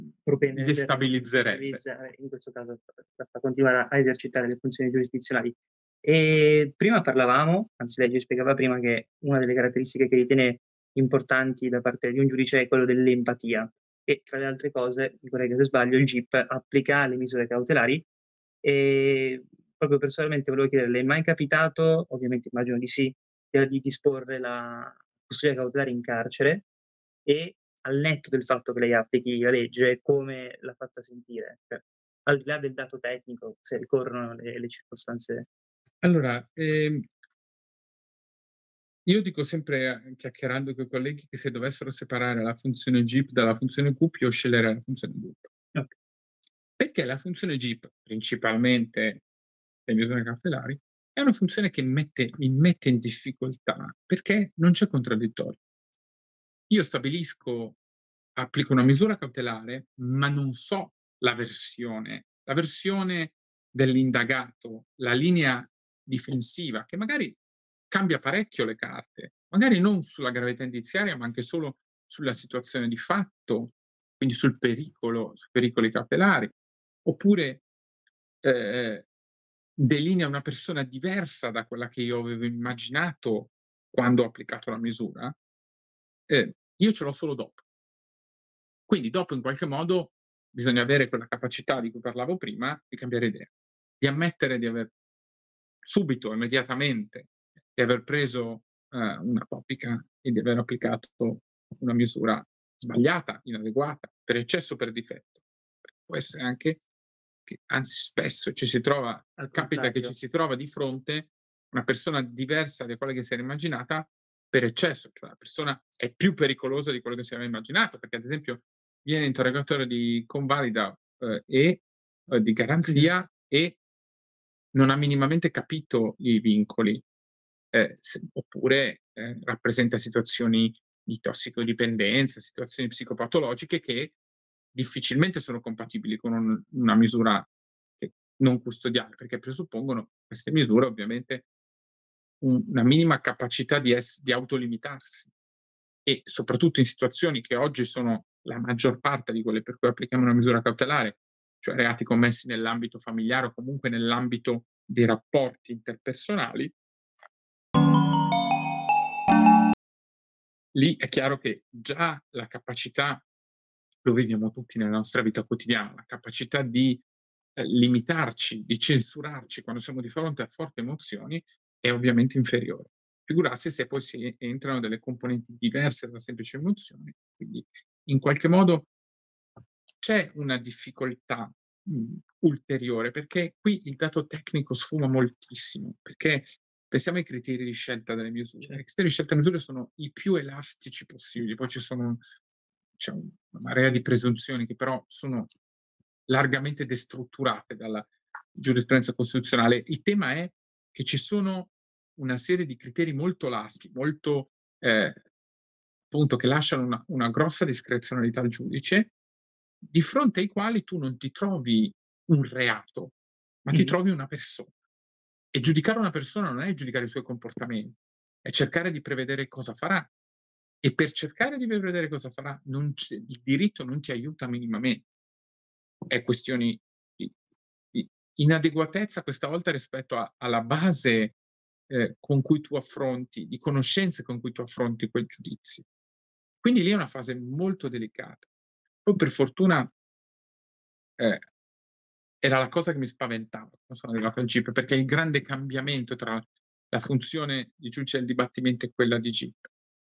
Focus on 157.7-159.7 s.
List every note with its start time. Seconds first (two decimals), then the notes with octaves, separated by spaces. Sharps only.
157.74 D#3 F#3 A#3 C#4 C6
157.94 B5
158.13 A#5
158.32 F5
158.51 G5
158.89 G#5
159.28 F#3 A3 D4 G5
159.46 G#5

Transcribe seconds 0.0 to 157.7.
destabilizzerebbe. In questo caso, fa continuare a esercitare le funzioni giurisdizionali. E prima parlavamo, anzi lei ci spiegava prima che una delle caratteristiche che ritiene importanti da parte di un giudice è quello dell'empatia e tra le altre cose, mi corregga se sbaglio, il GIP applica le misure cautelari e proprio personalmente volevo chiederle, è mai capitato, ovviamente immagino di sì, di disporre la custodia cautelare in carcere e al netto del fatto che lei applichi la legge, come l'ha fatta sentire? Cioè, al di là del dato tecnico, se ricorrono le, le circostanze allora, ehm io dico sempre, chiacchierando coi colleghi, che se dovessero separare la funzione GIP dalla funzione CUP, io sceglierei la funzione GUP. Okay. Perché la funzione GIP, principalmente le misure cautelari, è una funzione che mette, mi mette in difficoltà perché non c'è contraddittorio. Io stabilisco, applico una misura cautelare, ma non so la versione, la versione dell'indagato, la linea difensiva, che magari cambia parecchio le carte, magari non sulla gravità indiziaria, ma anche solo sulla situazione di fatto, quindi sul pericolo, sui pericoli capillari, oppure eh, delinea una persona diversa da quella che io avevo immaginato quando ho applicato la misura, eh, io ce l'ho solo dopo. Quindi dopo in qualche modo bisogna avere quella capacità di cui parlavo prima di cambiare idea, di ammettere di aver subito, immediatamente, di aver preso eh, una topica e di aver applicato una misura sbagliata, inadeguata, per eccesso o per difetto. Può essere anche che, anzi spesso ci si trova, capita che ci si trova di fronte una persona diversa da quella che si era immaginata per eccesso, cioè la persona è più pericolosa di quello che si aveva immaginato, perché ad esempio viene interrogatorio di convalida eh, e eh, di garanzia e non ha minimamente capito i vincoli, eh, oppure eh, rappresenta situazioni di tossicodipendenza, situazioni psicopatologiche che difficilmente sono compatibili con un, una misura non custodiale, perché presuppongono queste misure ovviamente un, una minima capacità di, es- di autolimitarsi. E soprattutto in situazioni che oggi sono la maggior parte di quelle per cui applichiamo una misura cautelare, cioè reati commessi nell'ambito familiare o comunque nell'ambito dei rapporti interpersonali,